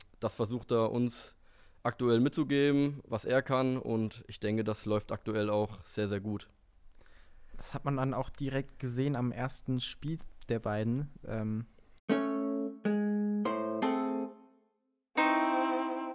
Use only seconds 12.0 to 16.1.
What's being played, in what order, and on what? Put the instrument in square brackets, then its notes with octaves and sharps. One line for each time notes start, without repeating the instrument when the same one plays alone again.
[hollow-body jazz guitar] A3 C#4 C#5
G#3
A2 C5
A3 C4 G#4 A4
[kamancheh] C4 E4 [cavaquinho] D#4 C5 C#6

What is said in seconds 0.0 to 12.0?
das versucht er uns aktuell mitzugeben, was er kann. Und ich denke, das läuft aktuell auch sehr, sehr gut. Das hat man dann auch direkt gesehen am ersten Spiel der beiden ähm,